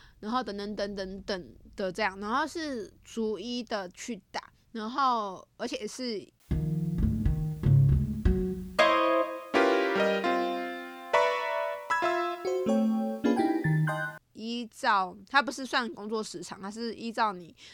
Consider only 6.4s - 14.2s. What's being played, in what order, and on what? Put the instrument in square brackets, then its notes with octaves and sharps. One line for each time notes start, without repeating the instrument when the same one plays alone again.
[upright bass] D#3 F3
D2 G#2
D#3
C#2 G#2
D2 G#3
F#3
[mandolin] E4 C5 C#5 D#5
[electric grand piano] C#4 E4 F4 G4 A#4 B4
G3 A#4 D#5
C4 F4
B4 D5 E5 A#5 B5 C#6
B5 E6 G#6
F4 E5 E6
[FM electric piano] F#4 C5
A3 C4 A4 C#5 G5
A#3 C#4 D4 F4 G#4 B4
D#4 E4 G4 G5 G#5
D#3 A6
D#5 G5 A5 C6 F#6 G6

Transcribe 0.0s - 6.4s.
然后等等等等等的这样，然后是逐一的去打，然后而且是